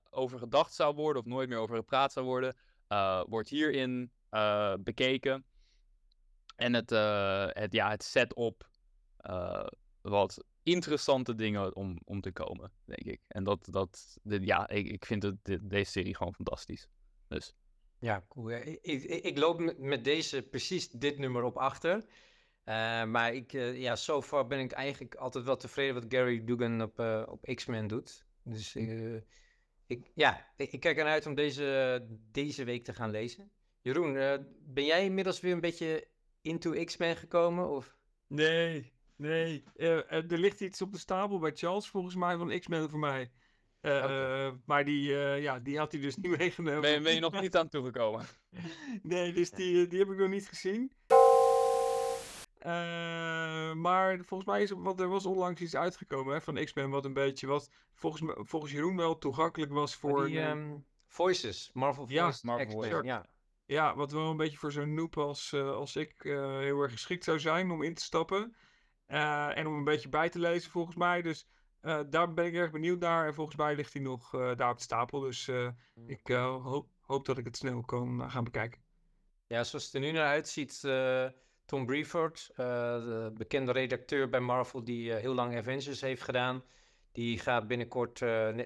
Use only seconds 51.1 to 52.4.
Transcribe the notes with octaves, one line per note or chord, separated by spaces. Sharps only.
A#4 C5 F#5 G5 C6